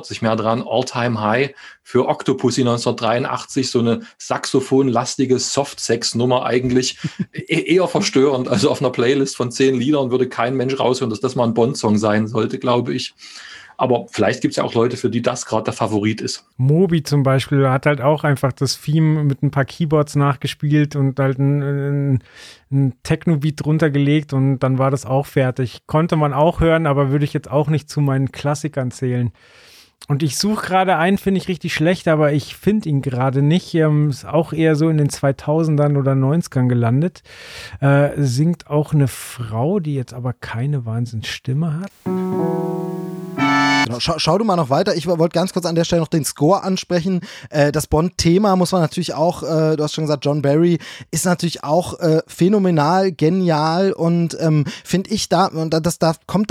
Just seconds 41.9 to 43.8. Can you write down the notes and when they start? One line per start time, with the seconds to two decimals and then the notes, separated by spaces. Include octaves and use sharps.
42.06 F#3
42.32 F#3
42.39 E3
43.38 C#3 E4 A4 D5 F#5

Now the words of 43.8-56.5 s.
Genau. Schau, schau du mal noch weiter. Ich wollte ganz kurz an der Stelle noch den Score ansprechen. Äh, das Bond-Thema muss man natürlich auch, äh, du hast schon gesagt, John Barry ist natürlich auch äh, phänomenal, genial und ähm, finde ich da, und das da kommt